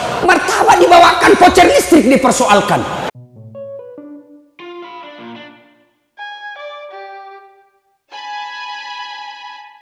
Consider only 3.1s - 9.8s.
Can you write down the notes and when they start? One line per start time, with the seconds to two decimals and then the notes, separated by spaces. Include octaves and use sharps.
3.15 B2
3.36 A2
3.55 C#5
3.79 B4
3.98 D4
4.60 F4
4.82 F5 B5
5.04 D4
5.18 A#2
5.36 D4
6.19 G#5
6.58 D5
6.92 G4
8.12 G#5 A5 B5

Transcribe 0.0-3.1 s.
Martabak dibawakan voucher listrik dipersoalkan.